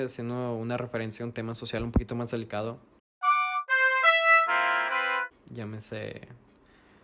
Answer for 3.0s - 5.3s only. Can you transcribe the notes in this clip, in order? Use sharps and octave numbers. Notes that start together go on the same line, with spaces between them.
F#5 D6
C5
E5
A#3 C4 E4 F4
C4 F4 B4